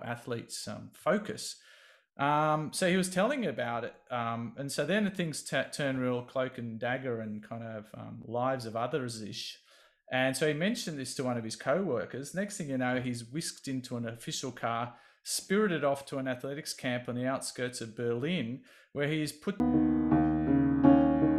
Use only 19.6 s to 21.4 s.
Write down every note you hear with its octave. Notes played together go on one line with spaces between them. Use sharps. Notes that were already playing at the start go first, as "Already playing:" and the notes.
Already playing: D#2 B3
D#3
D#2
C#3
D#2 C#4
D#3